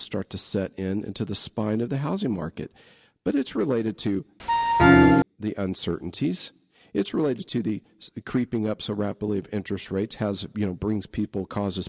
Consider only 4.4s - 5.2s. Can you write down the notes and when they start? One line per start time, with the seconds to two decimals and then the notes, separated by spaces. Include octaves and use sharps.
4.48 A#5
4.80 E2 C3 D#3 F3 C#4 F4 F5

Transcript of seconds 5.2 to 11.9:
the uncertainties it's related to the creeping up so rapidly of interest rates has you know brings people causes